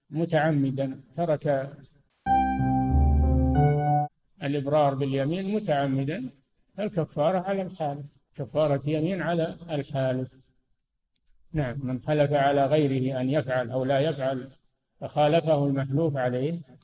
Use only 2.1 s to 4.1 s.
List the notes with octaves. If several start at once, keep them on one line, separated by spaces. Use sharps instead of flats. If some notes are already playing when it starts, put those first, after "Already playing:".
C2 G5
C3
D2
C3
D3 F#5
D3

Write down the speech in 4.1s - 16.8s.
الإبرار باليمين متعمدا. الكفارة على الحالف. كفارة يمين على الحالف نعم من حلف على غيره أن يفعل أو لا يفعل فخالفه المحلوف عليه